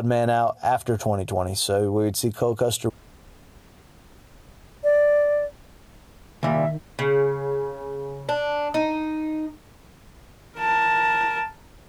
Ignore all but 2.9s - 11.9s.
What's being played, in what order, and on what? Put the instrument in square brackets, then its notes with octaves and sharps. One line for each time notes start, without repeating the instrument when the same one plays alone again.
[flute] D5
[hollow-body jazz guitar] C2 A#2 G3 [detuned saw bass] D#3 [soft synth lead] E5
[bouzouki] C#3
D4
D#4
[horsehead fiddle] A#4 A5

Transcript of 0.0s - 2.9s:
man out after 2020. So we would see Cole Custer